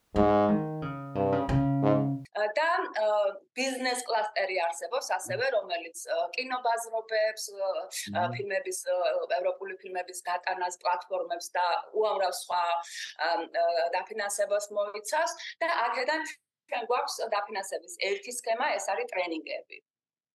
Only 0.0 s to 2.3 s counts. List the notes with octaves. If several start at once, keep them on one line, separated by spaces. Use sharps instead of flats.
G#2 G#3
D#3
C#3
G2 C3
C#3
C#3
G#2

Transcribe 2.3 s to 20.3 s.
და ბიზნეს კლასტერი არსებობს ასევე, რომელიც კინობაზრობებს, ფილმების ევროპული ფილმების გატანას პლატფორმებს და უამრავ სხვა დაფინანსებას მოიცავს და აქედან ჩვენ გვაქვს დაფინანსების ერთი სქემა, ეს არის ტრენინგები.